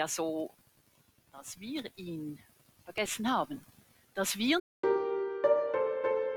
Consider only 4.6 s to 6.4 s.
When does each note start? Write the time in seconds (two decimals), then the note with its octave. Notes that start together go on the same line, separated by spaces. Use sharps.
4.83 G4 A#4
5.44 A#4 D5
5.74 A4 C5
6.04 A4 C5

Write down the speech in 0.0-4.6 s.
ja so, dass wir ihn vergessen haben, dass wir